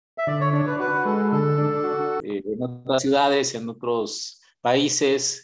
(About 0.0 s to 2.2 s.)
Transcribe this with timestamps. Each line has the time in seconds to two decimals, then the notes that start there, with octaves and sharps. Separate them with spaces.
0.18 E5
0.27 D3 D5
0.41 C#5
0.53 D4 C#5
0.67 B4
0.80 F#4 B4
1.05 G#3 A4
1.32 D3 A4
1.58 D4
1.84 F#4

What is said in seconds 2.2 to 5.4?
eh, otras ciudades, en otros países.